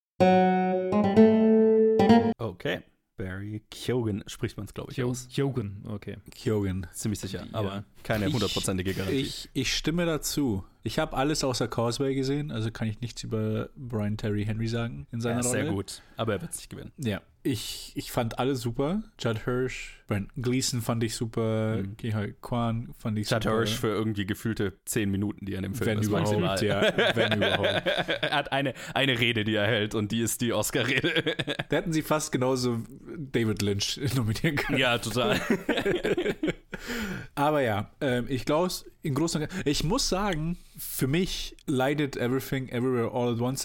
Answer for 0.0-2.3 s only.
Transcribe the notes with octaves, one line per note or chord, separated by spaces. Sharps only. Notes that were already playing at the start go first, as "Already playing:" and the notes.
F#3
G#3
G3
A3
G3
A#3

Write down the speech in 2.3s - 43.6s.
Okay. Barry Keoghan spricht man es, glaube ich, aus. Jogan, okay. Kyogen. Ziemlich sicher, aber keine hundertprozentige Garantie. Ich, ich stimme dazu. Ich habe alles außer Causeway gesehen, also kann ich nichts über Brian Terry Henry sagen in seiner ja, Rolle. sehr gut, aber er wird es nicht gewinnen. Ja, ich, ich fand alle super. Judd Hirsch, Brandon Gleason fand ich super, Mhm. Kihoi Kwan fand ich Chad super. Hirsch für irgendwie gefühlte zehn Minuten, die er in dem Film wenn ist. überhaupt, maximal. ja, wenn überhaupt. er hat eine, eine Rede, die er hält und die ist die Oscar-Rede. Da hätten sie fast genauso David Lynch nominieren können. ja, total. Aber ja, ähm, ich glaube, in Großen und Ganzen, ich muss sagen, für mich leidet Everything Everywhere All at Once